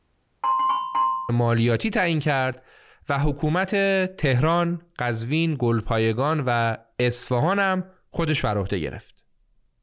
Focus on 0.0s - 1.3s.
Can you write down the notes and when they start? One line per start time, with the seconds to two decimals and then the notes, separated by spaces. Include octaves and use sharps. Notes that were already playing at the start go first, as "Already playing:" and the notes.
0.44 A#5 C6
0.59 C6
0.69 B5 C#6
0.95 A#5 C6